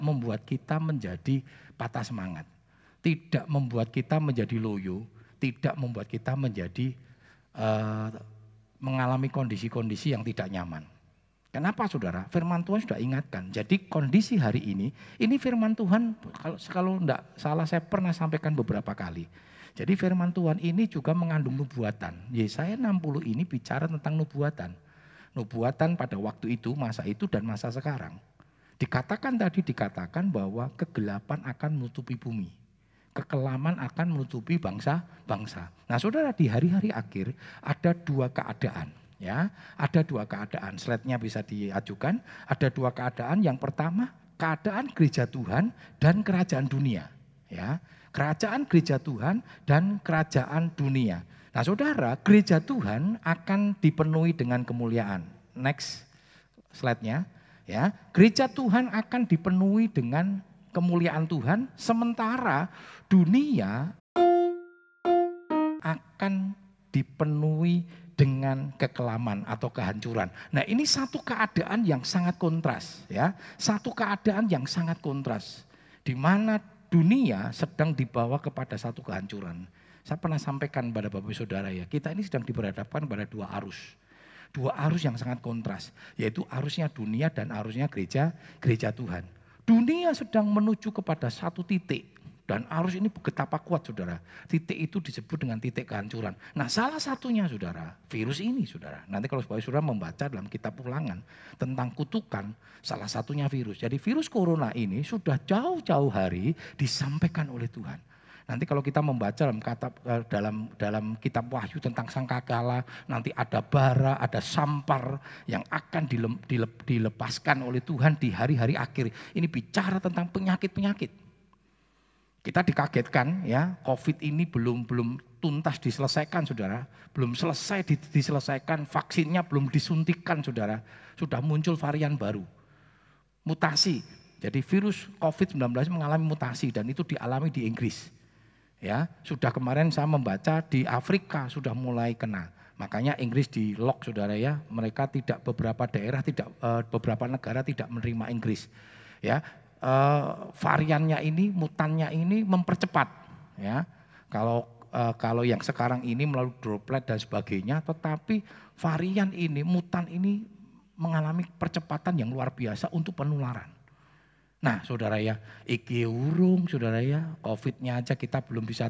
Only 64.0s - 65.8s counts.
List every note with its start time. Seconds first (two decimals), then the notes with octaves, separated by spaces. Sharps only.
64.16 F4
65.05 F4
65.50 D#4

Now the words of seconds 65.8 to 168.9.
akan dipenuhi dengan kekelaman atau kehancuran. Nah ini satu keadaan yang sangat kontras ya, satu keadaan yang sangat kontras, di mana dunia sedang dibawa kepada satu kehancuran. Saya pernah sampaikan pada Bapak Saudara ya, kita ini sedang diberhadapkan pada dua arus. Dua arus yang sangat kontras, yaitu arusnya dunia dan arusnya gereja gereja Tuhan. Dunia sedang menuju kepada satu titik dan arus ini betapa kuat saudara. Titik itu disebut dengan titik kehancuran. Nah salah satunya saudara, virus ini saudara. Nanti kalau saudara membaca dalam kitab ulangan tentang kutukan, salah satunya virus. Jadi virus corona ini sudah jauh-jauh hari disampaikan oleh Tuhan. Nanti kalau kita membaca dalam kata eh, dalam dalam kitab Wahyu tentang sangkakala, nanti ada bara, ada sampar yang akan dilepaskan oleh Tuhan di hari-hari akhir. Ini bicara tentang penyakit-penyakit. Kita dikagetkan ya, Covid ini belum belum tuntas diselesaikan Saudara, belum selesai diselesaikan, vaksinnya belum disuntikan Saudara. Sudah muncul varian baru. Mutasi. Jadi virus COVID-19 mengalami mutasi dan itu dialami di Inggris. Ya, sudah kemarin saya membaca di Afrika sudah mulai kena. Makanya Inggris di lock saudara ya, mereka tidak beberapa daerah tidak uh, beberapa negara tidak menerima Inggris. Ya, uh, variannya ini, mutannya ini mempercepat. Ya, kalau uh, kalau yang sekarang ini melalui droplet dan sebagainya, tetapi varian ini, mutan ini mengalami percepatan yang luar biasa untuk penularan. Nah saudara ya, iki urung saudara ya, covidnya aja kita belum bisa